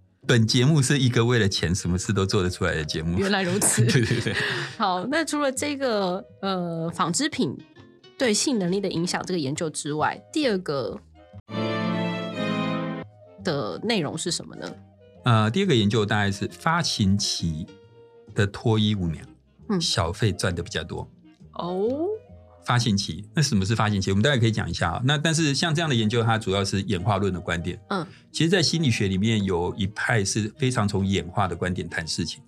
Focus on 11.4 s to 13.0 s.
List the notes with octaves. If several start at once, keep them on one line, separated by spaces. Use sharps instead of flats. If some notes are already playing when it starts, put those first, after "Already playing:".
A2 F3 A3 D4 D5
E5
A2 E3 G#3 C4 D#5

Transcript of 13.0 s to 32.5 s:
的内容是什么呢？呃，第二个研究大概是发情期的脱衣舞娘，嗯小费赚的比较多。哦，发情期，那什么是发情期？我们大概可以讲一下啊。那但是像这样的研究，它主要是演化论的观点。嗯，其实，在心理学里面有一派是非常从演化的观点谈事情。